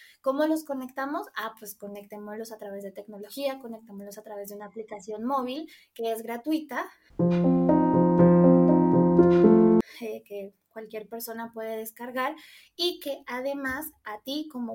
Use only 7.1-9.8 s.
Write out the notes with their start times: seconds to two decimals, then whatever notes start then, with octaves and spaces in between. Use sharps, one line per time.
7.19 F3
7.44 C4
7.69 D#4
7.94 F3
8.19 F3
8.44 C4
8.69 D#4
8.93 F3
9.19 F4
9.44 A3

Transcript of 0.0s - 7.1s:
¿Cómo los conectamos? Ah, pues conectémoslos a través de tecnología, conectémoslos a través de una aplicación móvil que es gratuita,